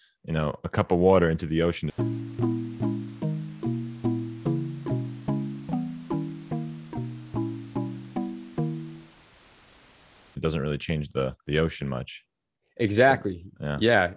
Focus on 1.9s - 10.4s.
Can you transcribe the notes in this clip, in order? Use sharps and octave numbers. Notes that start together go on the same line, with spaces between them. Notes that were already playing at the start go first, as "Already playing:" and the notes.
A#2 G#3 C#4 E4
A#2 G#3 B3 E4
A#2 G#3 C#4 E4
D#3 G#3 D#4
B2 A#3 E4
A#2 G#3 B3 E4
C#3 E3 A#3 E4
B2 G#3 C#4 E4
C#3 G#3 C#4 E4
E3 G3 B3
D#3 G3 C#4 E4
D#3 A#3 E4
B2 A#3 D#4
A#2 G#3 C#4 E4
B2 G3 C#4 E4
G3 B3 E4
D#3 A#3 E4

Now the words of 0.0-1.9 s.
you know a cup of water into the ocean.